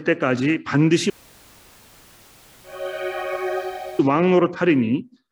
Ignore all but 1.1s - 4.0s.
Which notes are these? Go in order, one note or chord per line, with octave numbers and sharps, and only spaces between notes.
F#4 C#5 D#5 F#5 G5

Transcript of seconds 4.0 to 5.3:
왕노로 타리니